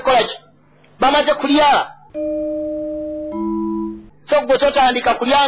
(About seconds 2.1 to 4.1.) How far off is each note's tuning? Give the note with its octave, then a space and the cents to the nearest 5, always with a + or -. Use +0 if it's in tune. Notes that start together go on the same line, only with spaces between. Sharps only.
D#4 +0 D5 +45
G#3 +25 E4 +0 B5 +0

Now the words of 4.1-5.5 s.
So gwe totandika kulya